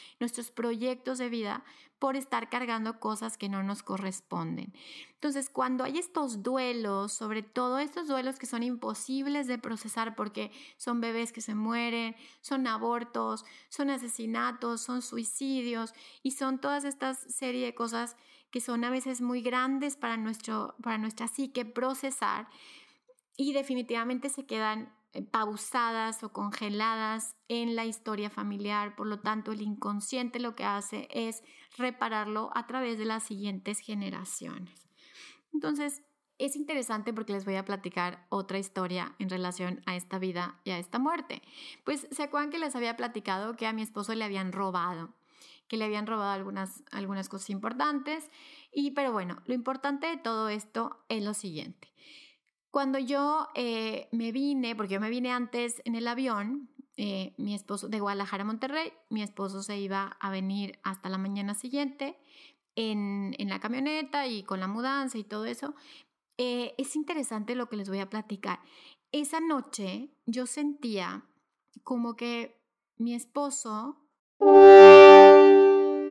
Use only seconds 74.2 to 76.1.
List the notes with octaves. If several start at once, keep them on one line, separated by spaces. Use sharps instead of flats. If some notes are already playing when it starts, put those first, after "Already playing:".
D4 G4